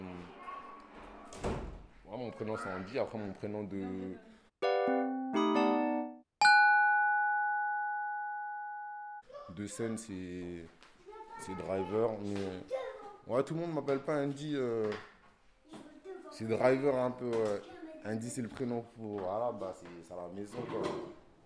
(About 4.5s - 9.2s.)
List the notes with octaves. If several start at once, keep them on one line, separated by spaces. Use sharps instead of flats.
G4 B4 D5 F5 F#5
C4
A3 D#4 G4 B5 D#6
B3 D#4 D5 F#5 A5
G#5 F#6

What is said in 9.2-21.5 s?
de scène c'est. C'est Driver. Mais. Ouais, tout le monde m'appelle pas Andy. euh, c'est Driver un peu. ouais. Andy c'est le prénom pour. Voilà, bah c'est à la maison quoi.